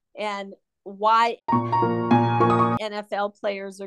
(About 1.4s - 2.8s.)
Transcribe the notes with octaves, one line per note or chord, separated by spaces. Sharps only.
A#5
A#2 C#6
A#5
F3 A#3
A#2 G#5
F3 A#3 C#6
D#6
C#6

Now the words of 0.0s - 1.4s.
and why